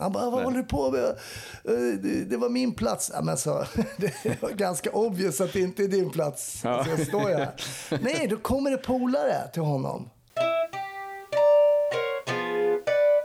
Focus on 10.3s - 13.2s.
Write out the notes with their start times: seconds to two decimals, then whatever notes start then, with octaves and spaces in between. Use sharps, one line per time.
10.37 E4 E5
10.73 G4
11.32 D5 A#5
11.91 A#4 C5 C#5 F#5
12.27 F3 B3 F4 G#4
12.87 B4 D5 F#5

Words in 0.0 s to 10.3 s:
Han bara, vad Nej. håller du på med? Eh, Det, det var min plats. Ja, men så, det var ganska obvious att det inte är din plats. Alltså, jag står ju här. Nej, då kommer det polare till honom.